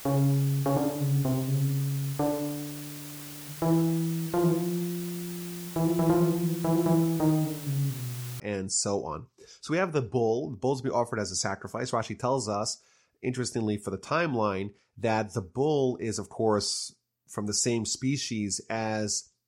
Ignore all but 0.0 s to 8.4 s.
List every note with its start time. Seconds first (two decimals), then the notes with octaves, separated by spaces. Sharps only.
0.05 C#3
0.66 C#3
0.77 D3
1.00 C#3
1.25 C3
1.48 C#3
2.19 D3
3.62 E3
4.34 F3
4.43 E3
4.52 F3
5.76 E3
5.87 F3
5.99 E3
6.10 F3
6.20 E3
6.32 F3
6.43 E3
6.53 F3
6.64 E3
6.75 F3
6.86 E3
7.20 D#3
7.44 D3
7.66 C#3
7.90 B2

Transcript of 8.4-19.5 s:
and so on. So we have the bull. The bull's be offered as a sacrifice. Rashi tells us, interestingly, for the timeline, that the bull is, of course, from the same species as